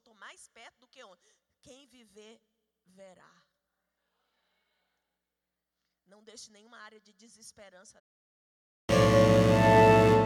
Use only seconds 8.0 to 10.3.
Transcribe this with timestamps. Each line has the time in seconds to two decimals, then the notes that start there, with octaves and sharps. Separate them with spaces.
8.89 B1 A2 F3 C#5 D5
9.53 A4 E5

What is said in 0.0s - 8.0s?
estou mais perto do que ontem. Quem viver, verá. Não deixe nenhuma área de desesperança